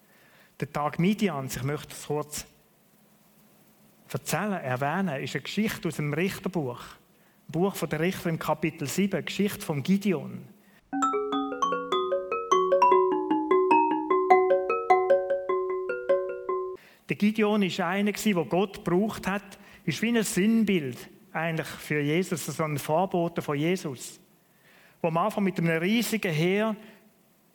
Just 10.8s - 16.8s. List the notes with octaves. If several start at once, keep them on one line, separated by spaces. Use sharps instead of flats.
C#4
E6
G#4
C#4 D#6
B4
C#6
B4
F#4 D#6
C#5
A#4
F#4 C#6
C#5
B5
F#4
D#4
D#4
F#4
D#4 A#5
D#4
F#4
F#4 F#5
C#5
A#4
F#4 F#5
C#5
C#5
F#4
F#4
B4
F#4 C#5
B4
F#4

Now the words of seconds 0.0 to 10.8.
Der Tag Midians, ich möchte es kurz erzählen, erwähnen, ist eine Geschichte aus dem Richterbuch, Buch von der Richter im Kapitel 7, Geschichte von Gideon.